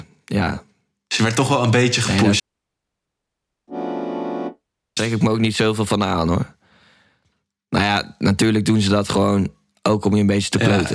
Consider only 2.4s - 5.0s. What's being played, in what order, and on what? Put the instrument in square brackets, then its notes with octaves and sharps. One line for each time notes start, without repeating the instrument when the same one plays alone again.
[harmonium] F3 A3 B3 C#4 D4 F#4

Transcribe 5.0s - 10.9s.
trek ik me ook niet zoveel van aan hoor. Nou ja, natuurlijk doen ze dat gewoon ook om je een beetje te pleuten.